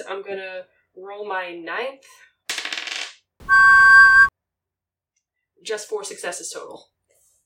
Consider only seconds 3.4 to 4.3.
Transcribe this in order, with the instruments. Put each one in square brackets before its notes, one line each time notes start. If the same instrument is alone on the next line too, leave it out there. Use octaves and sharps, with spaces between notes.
[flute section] C#6 G6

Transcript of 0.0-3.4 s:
I'm gonna roll my ninth.